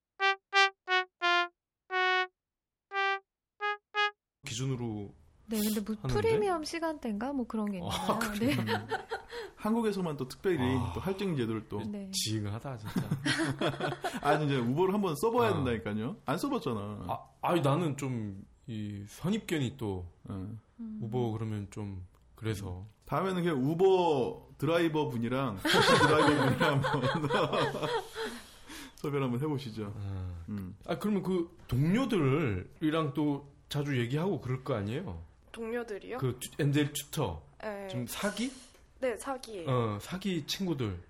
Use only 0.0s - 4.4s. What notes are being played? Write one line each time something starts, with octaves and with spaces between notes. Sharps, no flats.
G4
G4
F#4
F4
F#4
G4
G#4
G#4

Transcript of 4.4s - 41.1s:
기준으로 네, 근데 뭐 하는데? 프리미엄 시간대인가 뭐 그런 게 있나요? 아, 네. 한국에서만 또 특별히 아. 또 할증 제도를 또. 네. 지응하다 진짜. 아니 이제 우버를 한번 써봐야 아. 된다니까요. 안 써봤잖아. 아, 아니 나는 좀이 선입견이 또 예. 우버 그러면 좀 그래서 다음에는 그냥 우버 드라이버 분이랑 택시 드라이버 분이랑 한번 섭외를 한번 해보시죠. 아, 음. 아 그러면 그 동료들이랑 또 자주 얘기하고 그럴 거 아니에요? 동료들이요? 그 튜- 엔젤 튜터 네. 좀 사기? 네, 사기예요. 어 사기 친구들